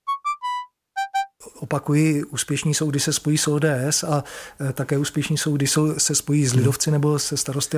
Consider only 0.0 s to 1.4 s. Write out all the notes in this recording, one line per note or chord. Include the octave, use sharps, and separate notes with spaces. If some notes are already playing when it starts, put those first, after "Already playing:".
C#6
D6
B5
G5
G5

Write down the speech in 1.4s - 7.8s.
opakují, úspěšní jsou, když se spojí s ODS a eh, také úspěšní jsou, když se spojí s lidovci nebo se starosty